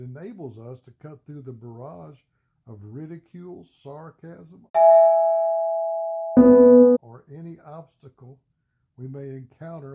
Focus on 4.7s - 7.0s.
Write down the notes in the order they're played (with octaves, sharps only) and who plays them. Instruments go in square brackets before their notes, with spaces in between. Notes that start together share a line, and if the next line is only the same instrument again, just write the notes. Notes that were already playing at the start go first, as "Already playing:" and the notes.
[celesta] E5 G#5
[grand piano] B3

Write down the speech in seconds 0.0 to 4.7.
enables us to cut through the barrage of ridicule, sarcasm,